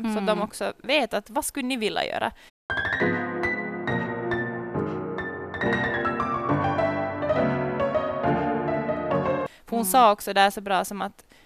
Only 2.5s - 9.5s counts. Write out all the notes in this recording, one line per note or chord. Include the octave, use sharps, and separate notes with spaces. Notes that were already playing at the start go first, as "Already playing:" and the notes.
G6
G#6
A6
A#6
G#2 F3 G#3 B3 B6
B6
B1 A#2 F3 A#6
A6
F#2 D#3 G#3
A6
A6
C2 A#2 G3 A#6
A#6
A6
G#6
E6
D6
C#6
G1 G2 D3 C#6
G5
E5
D5
D#5
D2 C#3 F#3 B3 E5
C#5
D#5
D#5
D#2 D3 F3 A3 F5
E5
D#5
F#2 D3 F#3 A#3 C#5
C5